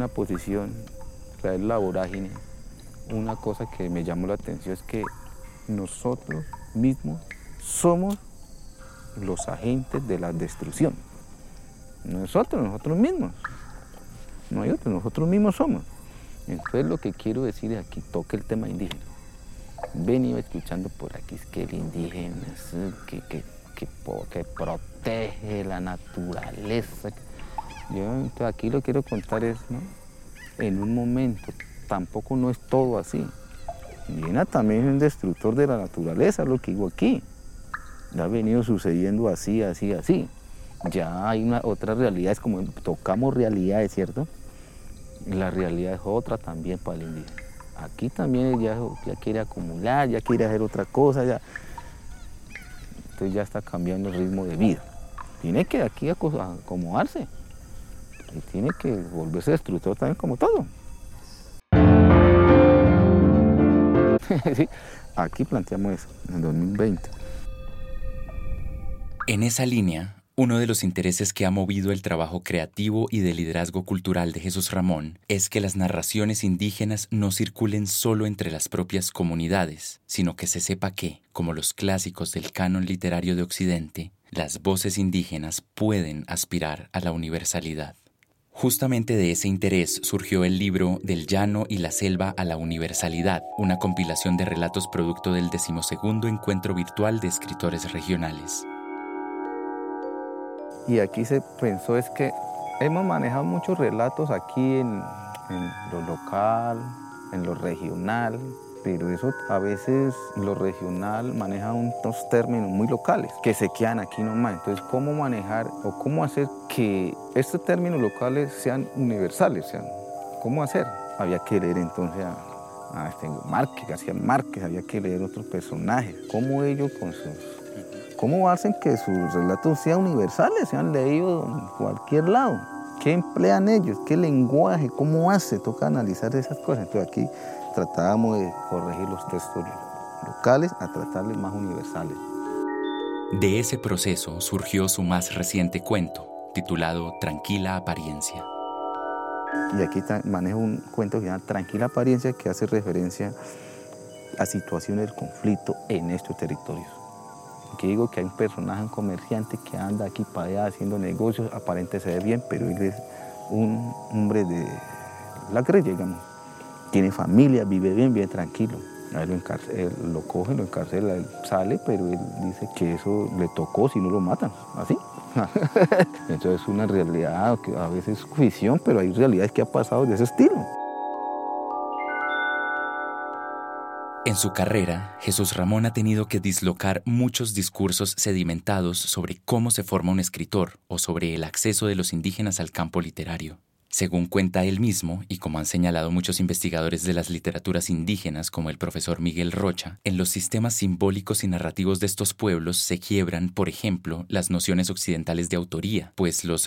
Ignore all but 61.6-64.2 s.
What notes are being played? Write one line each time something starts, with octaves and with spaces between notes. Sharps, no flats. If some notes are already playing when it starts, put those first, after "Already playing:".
F2 D3 A3
C2 C3 F3
D3 F3 C4 F4 C5
F2 C3 G3 F4
D2 D3 A3 C4
F3 A3 D4 F4 D5
C3 A3 F4 C5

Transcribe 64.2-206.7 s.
Aquí planteamos eso, en el 2020. En esa línea, uno de los intereses que ha movido el trabajo creativo y de liderazgo cultural de Jesús Ramón es que las narraciones indígenas no circulen solo entre las propias comunidades, sino que se sepa que, como los clásicos del canon literario de Occidente, las voces indígenas pueden aspirar a la universalidad. Justamente de ese interés surgió el libro Del llano y la selva a la universalidad, una compilación de relatos producto del decimosegundo encuentro virtual de escritores regionales. Y aquí se pensó es que hemos manejado muchos relatos aquí en, lo local, en lo regional, pero eso a veces lo regional maneja unos términos muy locales que se quedan aquí nomás. Entonces, ¿cómo manejar o cómo hacer que estos términos locales sean universales? Sean, ¿Cómo hacer? Había que leer entonces a, este Márquez, García Márquez, había que leer otros personajes, cómo ellos con sus ¿Cómo hacen que sus relatos sean universales, sean leídos en cualquier lado? ¿Qué emplean ellos? ¿Qué lenguaje? ¿Cómo hace? Toca analizar esas cosas. Entonces aquí tratábamos de corregir los textos locales a tratarles más universales. De ese proceso surgió su más reciente cuento, titulado Tranquila Apariencia. Y aquí manejo un cuento que se llama Tranquila Apariencia, que hace referencia a situaciones de conflicto en estos territorios que digo que hay un personaje, un comerciante que anda aquí para allá haciendo negocios, aparente se ve bien, pero él es un hombre de la calle, digamos. Tiene familia, vive bien, vive tranquilo. A él lo, lo cogen, lo encarcela, él sale, pero él dice que eso le tocó si no lo matan, así. Entonces es una realidad que a veces es ficción, pero hay realidades que ha pasado de ese estilo. En su carrera, Jesús Ramón ha tenido que dislocar muchos discursos sedimentados sobre cómo se forma un escritor o sobre el acceso de los indígenas al campo literario. Según cuenta él mismo, y como han señalado muchos investigadores de las literaturas indígenas como el profesor Miguel Rocha, en los sistemas simbólicos y narrativos de estos pueblos se quiebran, por ejemplo, las nociones occidentales de autoría, pues los